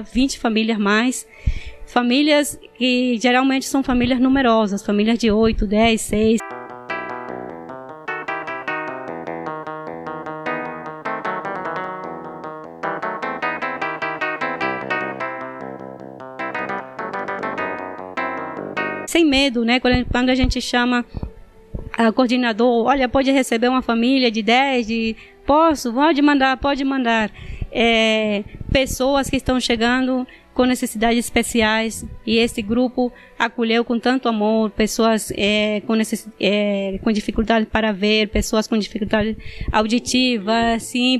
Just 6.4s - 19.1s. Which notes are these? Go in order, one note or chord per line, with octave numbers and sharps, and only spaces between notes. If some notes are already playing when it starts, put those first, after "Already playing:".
Already playing: E4 G4
B2
B2
B1 E4 G4
B2
B1
E2
C3
D#3
D#3 F#4 A4
D#3 E4 G4
C3 E4 G4
D#3 D#4 F#4
C3
E2
E2
D#3
D#3
E2
D#3
D#3
E2 B3 D#4
D#3
D#3
D#3 A3 C4
D#3 F#3 A3
E2 G3
F#3
D#3 E3
F#3
D#3
E2
D#3
D#3
E2
D#3 E3 G3
D#3 F#3 A3
E2 A3 C4
E2 B3 D#4
E2 C4 E4
D#3 E4 G4
D#3 E4 G4
D#3 D#4 F#4
E2 C4 E4
C2 E4 G4
C2
D#4 F#4
C2
C3 C4 E4
C3
C2
C2
C2
C3
C2 C4 E4
C2 B3 D#4
G3 B3
C3
G1 F#3 A3
G3 B3
G1
G3 B3
G1 A3 C4
F#2 B3 D#4
F#2
F#2
F#2 C4 E4
D#3
G1
G1 D#4 F#4